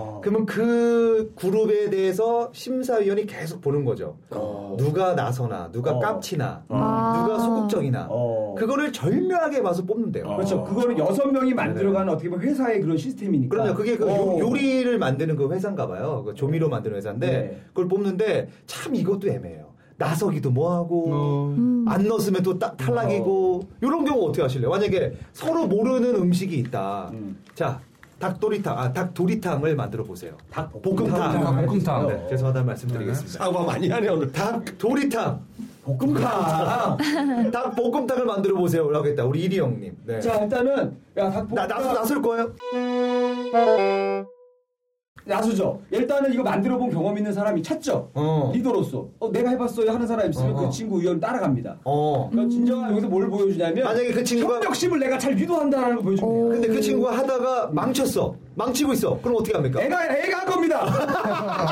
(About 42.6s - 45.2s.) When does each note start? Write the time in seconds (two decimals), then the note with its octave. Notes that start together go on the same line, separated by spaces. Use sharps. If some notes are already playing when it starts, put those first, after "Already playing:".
Already playing: B4
42.74 B3
43.54 A#3 B4
43.66 A3
43.78 G3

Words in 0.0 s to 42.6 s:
그러면 그 그룹에 대해서 심사위원이 계속 보는 거죠. 누가 나서나 누가 어. 깝치나 아. 누가 소극적이나 어. 그거를 절묘하게 봐서 뽑는데요. 그렇죠. 그거는 여섯 명이 만들어가는 어떻게 보면 회사의 그런 시스템이니까. 그럼요. 그게 그 어. 요, 리를 만드는 그 회사인가 봐요. 그 조미료 만 드는 회사인데 네. 그걸 뽑는데 참 이것도 애매해요. 나서기도 뭐하고 음. 안 나섰으면 또 딱 탈락이고 이런 경우 어떻게 하실래요? 만약에 서로 모르는 음식이 있다. 자 닭도리탕, 아 닭도리탕을 만들어 보세요. 닭 볶음탕. 닭 볶음탕. 네, 죄송하다는 말씀 드리겠습니다. 사과 많이 하네 오늘. 닭도리탕. 볶음탕. 닭볶음탕을 만들어 보세요. 라고 했다. 우리 이리 형님. 네. 자 일단은 야 닭볶음 나 나서 나설 거예요?